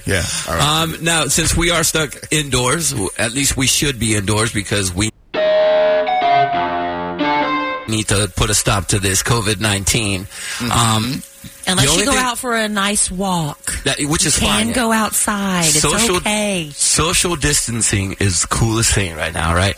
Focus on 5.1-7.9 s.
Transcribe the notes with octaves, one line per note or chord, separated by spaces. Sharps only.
A4 D#5
F#5
G#4 F5
F2
D4 A4
C5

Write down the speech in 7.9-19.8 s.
need to put a stop to this COVID 19. Mm-hmm. Um, Unless you go thing- out for a nice walk. that, which is you can fine. go outside. It's Social- okay. Social distancing is the coolest thing right now, right?